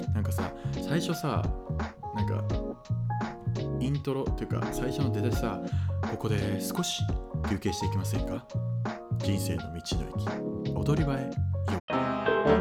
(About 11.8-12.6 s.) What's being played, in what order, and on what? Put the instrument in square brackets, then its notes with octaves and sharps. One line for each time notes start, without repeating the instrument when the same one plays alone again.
[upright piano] E2 C3 [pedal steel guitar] G#3 D#5
[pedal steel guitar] G#3 E5 G6 [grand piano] G4 A4 C6
[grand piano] D2 [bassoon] D3 [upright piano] F#3 G3 A3